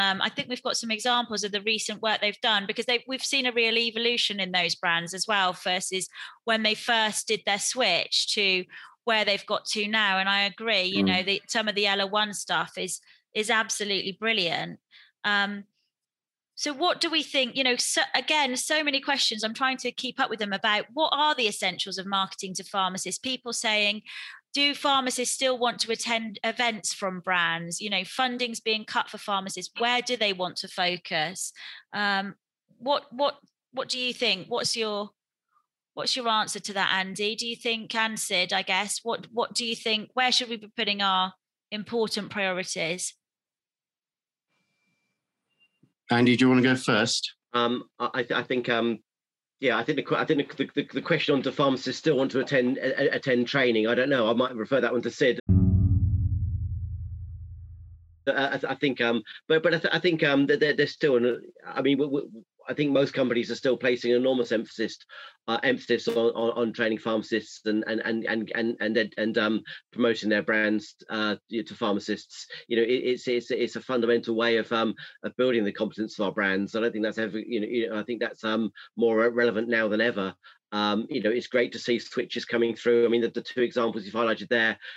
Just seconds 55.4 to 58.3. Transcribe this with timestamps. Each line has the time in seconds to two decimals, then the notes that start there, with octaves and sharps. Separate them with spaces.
55.49 E1 A1 F#2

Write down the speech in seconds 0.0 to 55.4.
Um, I think we've got some examples of the recent work they've done because they, we've seen a real evolution evolution in those brands as well versus when they first did their switch to where they've got to now. And i agree you mm. know the, some of the Ellaone stuff is is absolutely brilliant. Um, so what do we think you know so, again so many questions. I'm trying to keep up with them about what are the essentials of marketing to pharmacists? People saying do pharmacists still want to attend events from brands? You know funding's being cut for pharmacists. Where do they want to focus? Um, what what what do you think? What's your what's your answer to that, Andy? Do you think and Sid, I guess, what what do you think? Where should we be putting our important priorities? Andy, do you want to go first? Um, I, th- I think um, yeah, I think the I think the, the, the, question on do pharmacists still want to attend attend training? I don't know. I might refer that one to Sid.